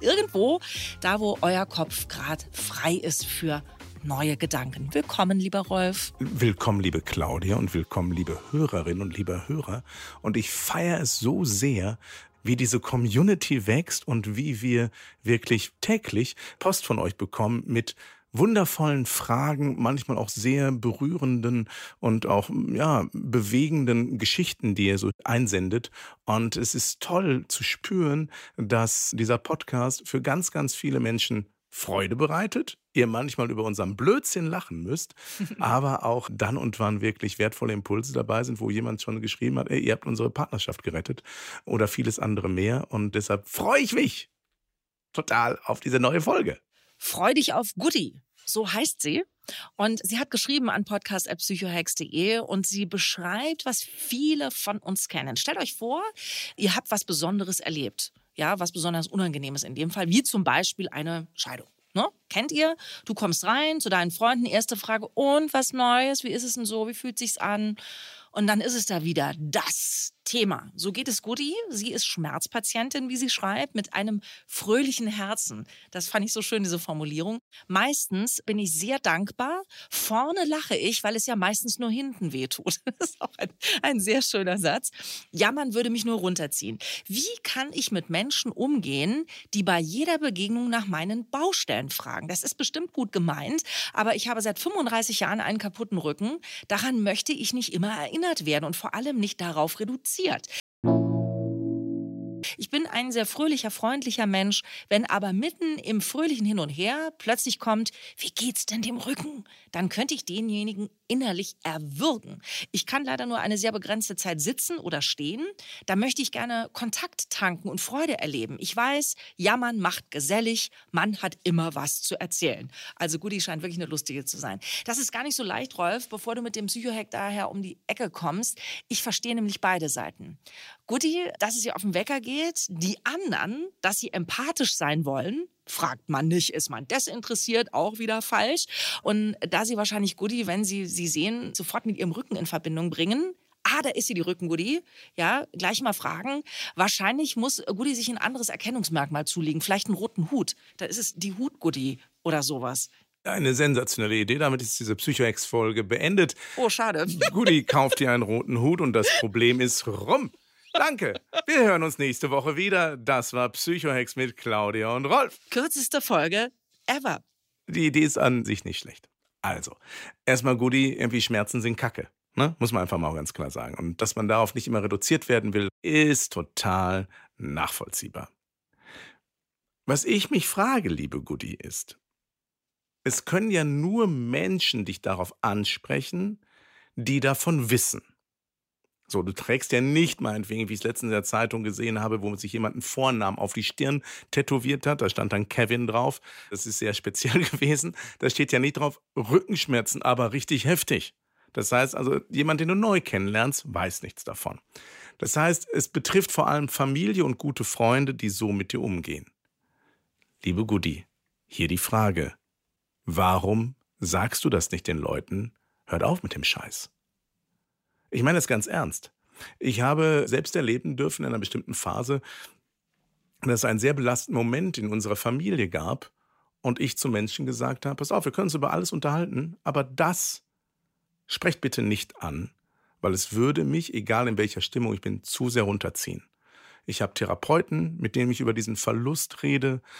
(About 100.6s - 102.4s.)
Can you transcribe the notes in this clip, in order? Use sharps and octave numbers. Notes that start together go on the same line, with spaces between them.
A#2 F3 A#3 C#4 E4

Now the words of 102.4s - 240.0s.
Ich bin ein sehr fröhlicher, freundlicher Mensch. Wenn aber mitten im fröhlichen Hin und Her plötzlich kommt, wie geht's denn dem Rücken? Dann könnte ich denjenigen innerlich erwürgen. Ich kann leider nur eine sehr begrenzte Zeit sitzen oder stehen. Da möchte ich gerne Kontakt tanken und Freude erleben. Ich weiß, jammern macht gesellig. Man hat immer was zu erzählen. Also Gudi scheint wirklich eine lustige zu sein. Das ist gar nicht so leicht, Rolf, bevor du mit dem Psychohack daher um die Ecke kommst. Ich verstehe nämlich beide Seiten. Gutti, dass es ihr auf den Wecker geht, die anderen, dass sie empathisch sein wollen, fragt man nicht, ist man desinteressiert, auch wieder falsch. Und da sie wahrscheinlich Goody, wenn sie sie sehen, sofort mit ihrem Rücken in Verbindung bringen, Ah, da ist sie, die Rückengoodie. Ja, gleich mal fragen. Wahrscheinlich muss Goody sich ein anderes Erkennungsmerkmal zulegen. Vielleicht einen roten Hut. Da ist es die Hutgoodie oder sowas. Eine sensationelle Idee. Damit ist diese Psychohex-Folge beendet. Oh, schade. Gudi kauft dir einen roten Hut und das Problem ist rum. Danke. Wir hören uns nächste Woche wieder. Das war Psychohex mit Claudia und Rolf. Kürzeste Folge ever. Die Idee ist an sich nicht schlecht. Also, erstmal Gudi, irgendwie Schmerzen sind Kacke. Ne? Muss man einfach mal ganz klar sagen. Und dass man darauf nicht immer reduziert werden will, ist total nachvollziehbar. Was ich mich frage, liebe Gudi, ist, es können ja nur Menschen dich darauf ansprechen, die davon wissen. So, du trägst ja nicht meinetwegen, wie ich es letztens in der Zeitung gesehen habe, wo sich jemand einen Vornamen auf die Stirn tätowiert hat. Da stand dann Kevin drauf. Das ist sehr speziell gewesen. Da steht ja nicht drauf Rückenschmerzen, aber richtig heftig. Das heißt also, jemand, den du neu kennenlernst, weiß nichts davon. Das heißt, es betrifft vor allem Familie und gute Freunde, die so mit dir umgehen. Liebe Gudi, hier die Frage. Warum sagst du das nicht den Leuten? Hört auf mit dem Scheiß. Ich meine das ganz ernst. Ich habe selbst erleben dürfen in einer bestimmten Phase, dass es einen sehr belastenden Moment in unserer Familie gab und ich zu Menschen gesagt habe, pass auf, wir können uns über alles unterhalten, aber das sprecht bitte nicht an, weil es würde mich, egal in welcher Stimmung ich bin, zu sehr runterziehen. Ich habe Therapeuten, mit denen ich über diesen Verlust rede.